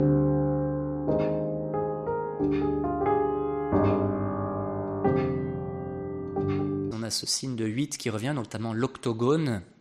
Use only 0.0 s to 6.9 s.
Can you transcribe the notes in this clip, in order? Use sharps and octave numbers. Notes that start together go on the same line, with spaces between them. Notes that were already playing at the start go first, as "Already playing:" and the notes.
Already playing: D2 D3 G3 C4
D#2 D#3 G#3 C4
G#4
A#4
D2 D3 G3 G4
G#4
F4
G4
G#4
G#1 G2 D#3 G3
G1 F2 C3 G4
G1 G2 D3 G4
G4